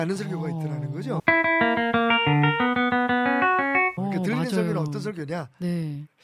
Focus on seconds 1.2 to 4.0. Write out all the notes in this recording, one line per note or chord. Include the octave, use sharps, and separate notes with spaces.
E4
E4
A#3
A#3
A#3
A#4
D3
A#4
B3
B3
B3
B3
C#4
F#4
C#4
F#4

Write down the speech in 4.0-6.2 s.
그러니까 들리는 맞아요. 설교는 어떤 설교냐? 네.